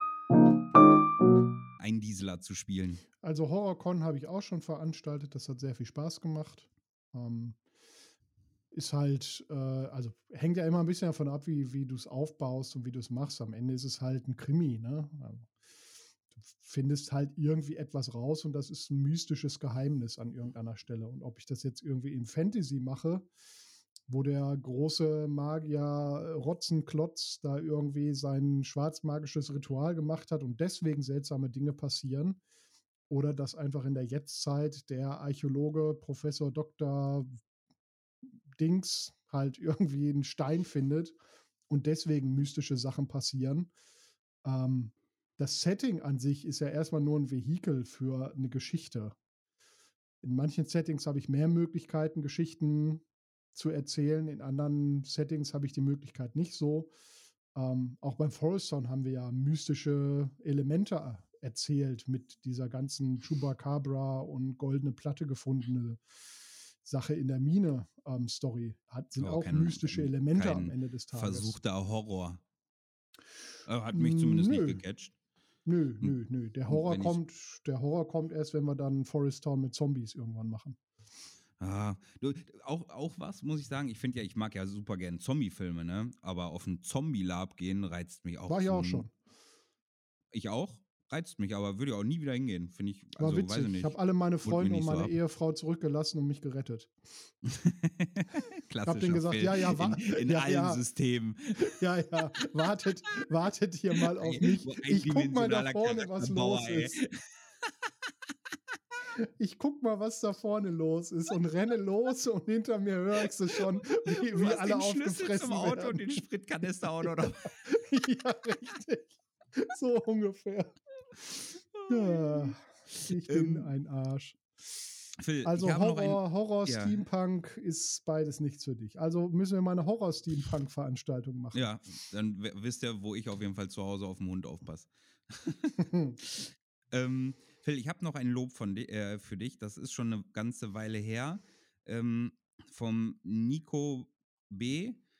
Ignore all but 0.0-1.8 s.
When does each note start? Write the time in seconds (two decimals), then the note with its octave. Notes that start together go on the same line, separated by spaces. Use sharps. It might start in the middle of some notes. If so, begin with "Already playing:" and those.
Already playing: D#6
0.30 C#3 F3 A#3 D#4
0.74 D#3 G#3 C#4 F4 D6
1.19 B2 F#3 A#3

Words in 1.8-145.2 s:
Eindieseler zu spielen. Also HorrorCon habe ich auch schon veranstaltet. Das hat sehr viel Spaß gemacht. Ähm, ist halt, äh, also hängt ja immer ein bisschen davon ab, wie, wie du es aufbaust und wie du es machst. Am Ende ist es halt ein Krimi, ne? Also, du findest halt irgendwie etwas raus und das ist ein mystisches Geheimnis an irgendeiner Stelle. Und ob ich das jetzt irgendwie in Fantasy mache, wo der große Magier äh, Rotzenklotz da irgendwie sein schwarzmagisches Ritual gemacht hat und deswegen seltsame Dinge passieren, oder dass einfach in der Jetztzeit der Archäologe Professor Dr. Dings halt irgendwie einen Stein findet und deswegen mystische Sachen passieren. Ähm, das Setting an sich ist ja erstmal nur ein Vehikel für eine Geschichte. In manchen Settings habe ich mehr Möglichkeiten, Geschichten zu erzählen. In anderen Settings habe ich die Möglichkeit nicht so. Ähm, auch beim Forest Town haben wir ja mystische Elemente äh, erzählt mit dieser ganzen Chupacabra und goldene Platte gefundene Sache in der Mine ähm, Story. Hat, sind Aber auch kein- mystische Elemente am Ende des Tages. Versuchter Horror. Äh, Hat mich zumindest Nö. nicht gecatcht. Nö, Hm. nö, nö. Der Horror kommt, der Horror kommt erst, wenn wir dann Forest Town mit Zombies irgendwann machen. Ah, du, auch, auch was, muss ich sagen. Ich finde ja, ich mag ja super gern Zombie-Filme, ne? Aber auf ein Zombie-Lab gehen reizt mich auch. War ich auch schon. Ich auch? Reizt mich, aber würde ich auch nie wieder hingehen. Finde ich, War also witzig. ich Ich, habe alle meine Freunde und so meine ab. Ehefrau zurückgelassen und mich gerettet. Klassischer hab denen gesagt, Film ja, ja, wa- in, in ja, allen ja. Systemen. Ja, ja, wartet, wartet hier mal auf mich. Ich guck mal da vorne, was los ist. Ich guck mal, was da vorne los ist und renne los und hinter mir höre ich sie schon, wie, Du wie hast alle den Schlüssel aufgefressen zum Auto und werden. den Spritkanister noch. ja, richtig. So ungefähr. Ja, ich bin Ähm, ein Arsch. Phil, Also ich noch ein, Horror, Horror Ja. Steampunk ist beides nichts für dich. Also müssen wir mal eine Horror-Steampunk-Veranstaltung machen. Ja, dann wisst ihr, wo ich auf jeden Fall zu Hause auf den Hund aufpasse. Ähm, Phil, ich habe noch ein Lob von äh, für dich. Das ist schon eine ganze Weile her. Ähm, vom Nico B.